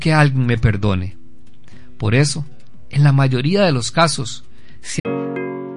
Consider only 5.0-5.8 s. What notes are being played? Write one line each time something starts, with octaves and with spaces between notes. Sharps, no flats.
C#3 F#3 A#3 C#4 A#4
F#4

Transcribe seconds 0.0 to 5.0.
que alguien me perdone. Por eso, en la mayoría de los casos, si